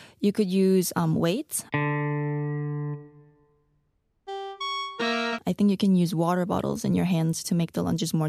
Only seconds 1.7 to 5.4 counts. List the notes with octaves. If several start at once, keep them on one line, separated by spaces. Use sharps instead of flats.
D3
G4
C#6
A#3 A#4 E5